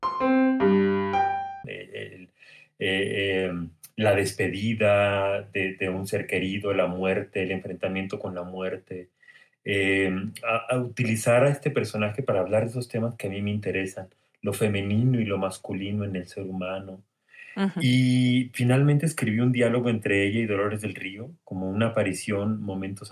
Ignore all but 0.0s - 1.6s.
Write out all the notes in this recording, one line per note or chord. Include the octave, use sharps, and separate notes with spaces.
C6
C4
G2
G5